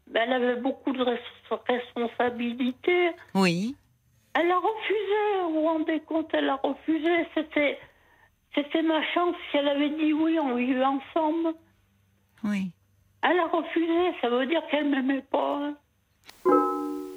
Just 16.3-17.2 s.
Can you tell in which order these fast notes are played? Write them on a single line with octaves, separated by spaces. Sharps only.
F#4 D4 A#4